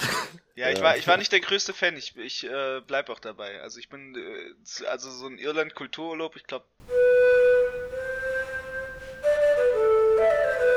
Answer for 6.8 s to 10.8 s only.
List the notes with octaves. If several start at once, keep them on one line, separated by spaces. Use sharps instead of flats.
B4
C5
D5
D5
B4
A4
E5
D5
C5
B4